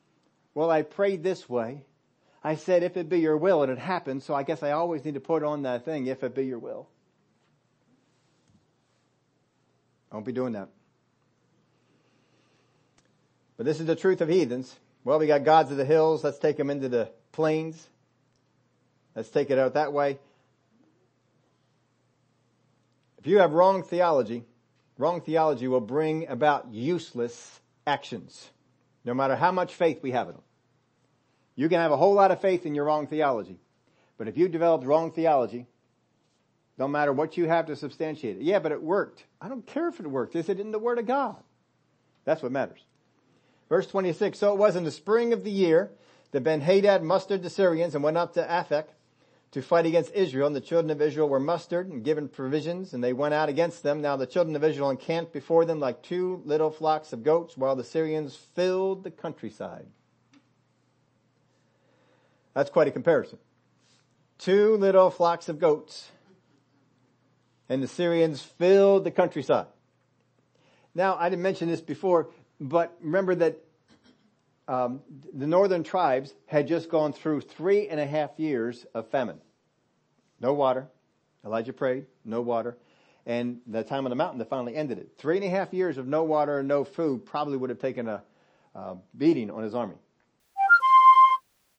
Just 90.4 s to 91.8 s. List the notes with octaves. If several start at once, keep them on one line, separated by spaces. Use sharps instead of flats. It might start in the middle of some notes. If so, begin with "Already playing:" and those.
G5
F6
C6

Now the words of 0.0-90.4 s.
Well, I prayed this way. I said, if it be your will, and it happened, so I guess I always need to put on that thing, if it be your will. Don't be doing that. But this is the truth of heathens. Well, we got gods of the hills. Let's take them into the plains. Let's take it out that way. If you have wrong theology, wrong theology will bring about useless actions, no matter how much faith we have in them. You can have a whole lot of faith in your wrong theology, but if you developed wrong theology, don't matter what you have to substantiate it. Yeah, but it worked. I don't care if it worked. Is it in the Word of God? That's what matters. Verse 26, so it was in the spring of the year that Ben-Hadad mustered the Syrians and went up to Aphek to fight against Israel. And the children of Israel were mustered and given provisions and they went out against them. Now the children of Israel encamped before them like two little flocks of goats while the Syrians filled the countryside. That's quite a comparison. Two little flocks of goats and the Syrians filled the countryside. Now, I didn't mention this before, but remember that um, the northern tribes had just gone through three and a half years of famine. No water. Elijah prayed, no water. And the time on the mountain that finally ended it. Three and a half years of no water and no food probably would have taken a, a beating on his army.